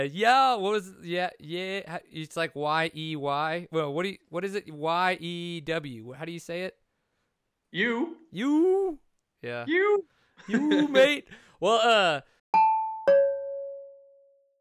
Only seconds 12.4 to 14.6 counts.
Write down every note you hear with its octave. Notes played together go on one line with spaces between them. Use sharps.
A5
C#5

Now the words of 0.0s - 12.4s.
Yeah. What was? Yeah. Yeah. It's like Y E Y. Well, what do you? What is it? Y E W. How do you say it? You, You. Yeah. you. you mate. Well, uh,